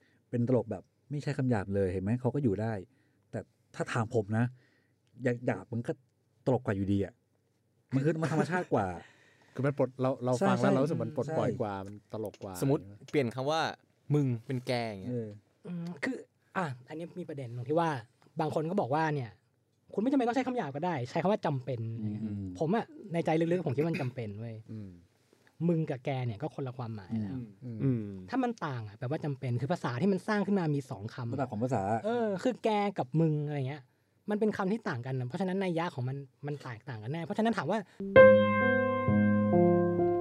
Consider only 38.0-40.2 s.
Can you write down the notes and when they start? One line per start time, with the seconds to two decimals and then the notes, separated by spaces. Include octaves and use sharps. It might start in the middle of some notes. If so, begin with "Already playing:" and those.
Already playing: G3
38.16 G#2 C5
38.61 B3
39.08 G#2
39.53 F3
39.99 F4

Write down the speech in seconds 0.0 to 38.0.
เป็นตลกแบบไม่ใช่คำหยาบเลยเห็นไหมเขาก็อยู่ได้แต่ถ้าถามผมนะอยากหยาบมันก็ตลกกว่าอยู่ดีอะมันคือมันธรรมชาติกว่าคือมันปลดเราเราใช่ฟังแล้วใช่เรารู้สึกมันปลดใช่ปล่อยกว่ามันตลกกว่า สมมติเปลี่ยนคำว่ามึงเป็นแกอย่างเงี้เอยออืมคืออะอันนี้มีประเด็นตรงที่ว่าบางคนก็บอกว่าเนี่ยคุณไม่จำเป็นต้องใช้คำหยาบก็ได้ ใช้คำว่าจำเป็นอะไรเงี้ยอืมผมอะในใจลึกๆผมคิดว่ามันจำเป็นเว้ยอืมมึงกับแกเนี่ยก็คนละความหมายแล้วอืมอืมถ้ามันต่างอะแปลว่าจำเป็นคือภาษาที่มันสร้างขึ้นมามีสองคำระดับของภาษา เออ คือแกกับมึงอะไรเงี้ยมันเป็นคำที่ต่างกันนะเพราะฉะนั้นในยยะของมันมันแตกต่างกันแน่เพราะฉะนั้นถามว่า